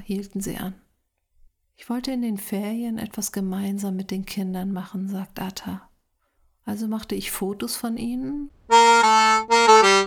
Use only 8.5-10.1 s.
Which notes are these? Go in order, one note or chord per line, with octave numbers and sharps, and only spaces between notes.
A#3 A#4
A3 A4
A#3 A#4
A3 A4
G3 G4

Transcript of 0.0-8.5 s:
hielten sie an. Ich wollte in den Ferien etwas gemeinsam mit den Kindern machen, sagt Atta. Also machte ich Fotos von ihnen,